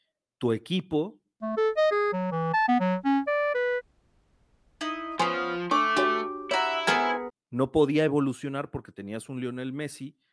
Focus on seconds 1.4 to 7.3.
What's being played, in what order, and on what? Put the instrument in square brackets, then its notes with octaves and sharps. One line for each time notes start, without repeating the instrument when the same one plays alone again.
[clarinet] A3
A4
D#5
G#4
F#3
E3
A5
B3
F#3
C#4
D5
B4
[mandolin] D#4 E4 D#5
[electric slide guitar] F3 [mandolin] B3 C#4 [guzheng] C5 [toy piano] G#5
[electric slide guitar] A3 [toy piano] D4 C#5 C#6 [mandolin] D6
[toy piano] D4 F#4 C#5 [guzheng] G4
[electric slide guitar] E4 [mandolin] F#4 E5 [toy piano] C#5 A#5
[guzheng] B3 G#4 A#4 [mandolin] C4 G#5